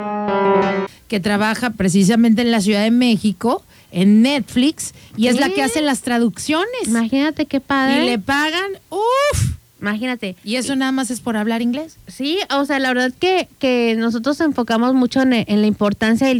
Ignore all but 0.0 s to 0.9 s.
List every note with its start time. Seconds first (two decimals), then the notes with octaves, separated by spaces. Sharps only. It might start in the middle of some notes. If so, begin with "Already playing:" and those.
Already playing: G#3
0.28 G3
0.45 G3
0.54 F#3
0.62 G3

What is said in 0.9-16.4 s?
que trabaja precisamente en la Ciudad de México, en Netflix, y es la que hace las traducciones. Imagínate qué Y padre. le pagan, uff. Imagínate. Y eso nada más es por hablar inglés. Sí, o sea, la verdad que, que nosotros enfocamos mucho en, en la importancia del